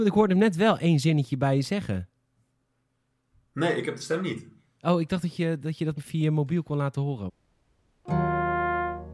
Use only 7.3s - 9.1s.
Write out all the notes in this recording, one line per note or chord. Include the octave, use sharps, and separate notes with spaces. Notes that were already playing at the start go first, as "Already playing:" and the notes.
D#2 F#3 F4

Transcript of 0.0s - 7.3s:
Want ik hoorde hem net wel één zinnetje bij je zeggen. Nee, ik heb de stem niet. Oh, ik dacht dat je dat, je dat via je mobiel kon laten horen.